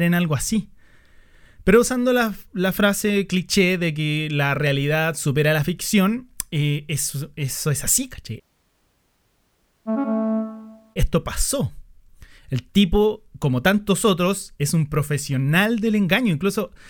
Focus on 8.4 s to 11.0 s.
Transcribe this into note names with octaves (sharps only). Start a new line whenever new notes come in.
A3
C#4
A3